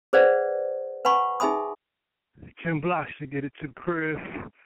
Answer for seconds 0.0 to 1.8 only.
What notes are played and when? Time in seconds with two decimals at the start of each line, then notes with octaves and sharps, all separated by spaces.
0.13 G#4 B4 C5 D5 F#5
1.05 B4 F#5 G#5 B5 C#6
1.40 D#4 G#4 E5 G#5 B5 D#6